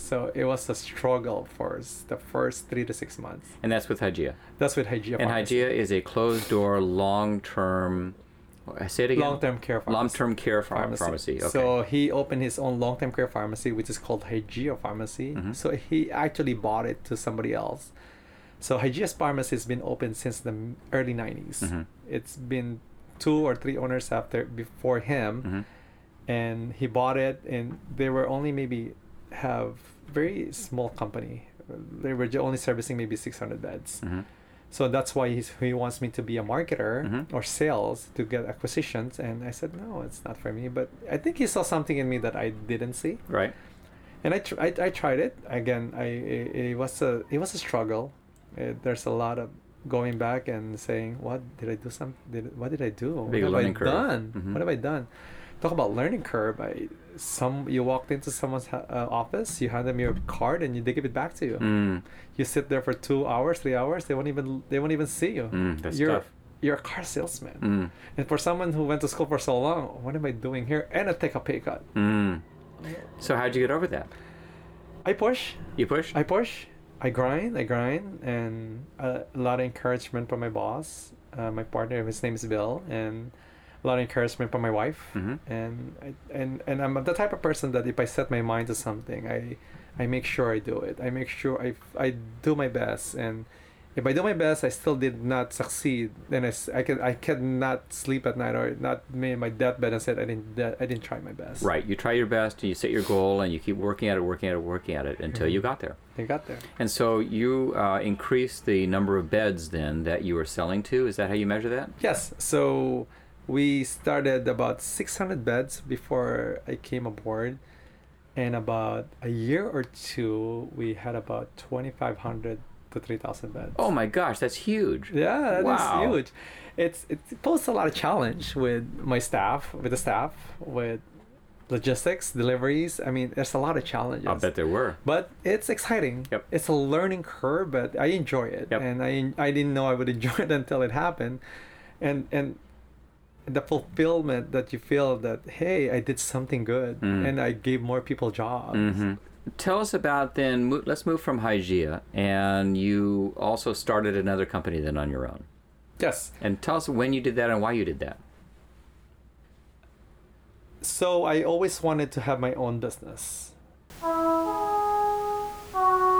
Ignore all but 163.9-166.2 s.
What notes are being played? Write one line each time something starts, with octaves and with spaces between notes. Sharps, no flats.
E4
G#4
F#4